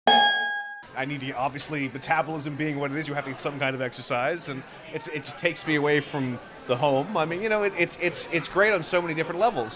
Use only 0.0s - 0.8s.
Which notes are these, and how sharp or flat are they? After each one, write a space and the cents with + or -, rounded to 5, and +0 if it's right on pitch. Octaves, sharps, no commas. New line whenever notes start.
G#5 -20